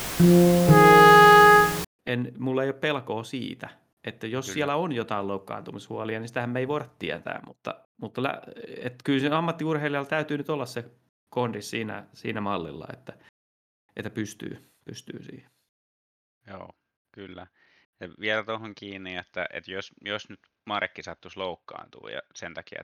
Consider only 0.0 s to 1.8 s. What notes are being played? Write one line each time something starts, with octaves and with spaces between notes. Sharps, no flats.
F3
D#3 G#4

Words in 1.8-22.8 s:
en, mulla ei ole pelkoa siitä, että jos Kyllä. siellä on jotain loukkaantumishuolia, niin sitähän me ei voida tietää, mutta, mutta lä, et kyllä se ammattiurheilijalla täytyy nyt olla se kondi siinä, siinä mallilla, että, että pystyy, pystyy siihen. Joo, kyllä. Ja vielä tuohon kiinni, että, että jos, jos nyt Marekki sattuisi loukkaantua ja sen takia